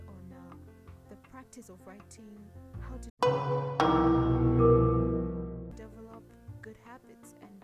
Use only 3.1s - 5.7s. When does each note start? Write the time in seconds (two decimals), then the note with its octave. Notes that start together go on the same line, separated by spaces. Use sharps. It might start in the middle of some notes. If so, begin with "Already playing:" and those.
3.23 C#3 B4
3.80 C2 B2 D#3 F3 E4 D#5 G5 D6
4.58 G4 A#4 D6